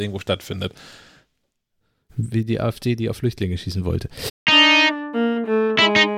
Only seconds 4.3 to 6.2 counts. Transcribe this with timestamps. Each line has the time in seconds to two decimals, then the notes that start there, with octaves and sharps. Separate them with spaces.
4.48 D4 D#4
5.13 A#3
5.47 A3
5.79 G#3 E4
5.96 D#4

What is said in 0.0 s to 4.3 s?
irgendwo stattfindet. Wie die AfD, die auf Flüchtlinge schießen wollte.